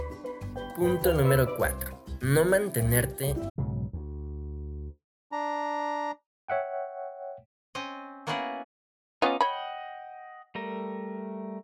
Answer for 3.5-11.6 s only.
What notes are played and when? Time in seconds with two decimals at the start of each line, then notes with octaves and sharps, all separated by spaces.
3.58 B1 G#2 C#3 F#3
3.93 D2
5.32 D4 A#5
6.48 C#5 E5 F#5 G5
7.75 C4 C#4 D#5
8.27 A#3 B3 C#4 E4 F#4 G#4
9.22 B3 C#4 D#4 F4 D#5 D6
9.41 C#5 D#5 F#5 G5 B5
10.55 G3 A3 A#4